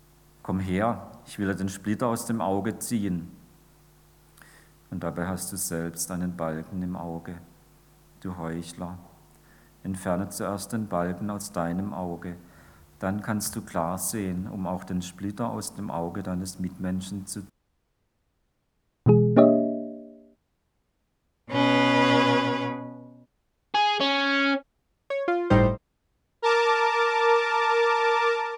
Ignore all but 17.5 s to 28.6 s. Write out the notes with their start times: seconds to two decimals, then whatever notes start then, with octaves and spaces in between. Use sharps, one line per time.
19.06 B2 E3 G#3 G#4
19.37 A#3 D4 G4 C#5 D#5 E5
21.50 B2 C#4 B4
23.75 G#4
24.01 C#4
25.10 C#5
25.28 F4
25.50 G1 A2 G3 D#4 C5
26.42 A#4 A5 D6